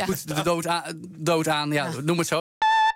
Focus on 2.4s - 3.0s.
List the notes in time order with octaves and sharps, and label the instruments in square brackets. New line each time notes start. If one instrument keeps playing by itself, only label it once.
[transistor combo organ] A5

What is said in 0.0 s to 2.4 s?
goed, de dood aan, dood aan ja, noem het zo.